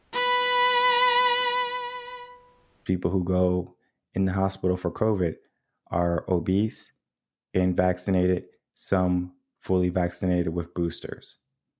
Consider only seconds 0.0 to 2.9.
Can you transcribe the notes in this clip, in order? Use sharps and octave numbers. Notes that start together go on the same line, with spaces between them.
B4 B5